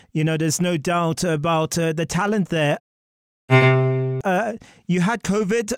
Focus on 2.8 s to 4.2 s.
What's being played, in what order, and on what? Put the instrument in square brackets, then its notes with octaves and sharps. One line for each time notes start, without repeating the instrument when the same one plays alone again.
[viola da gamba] C3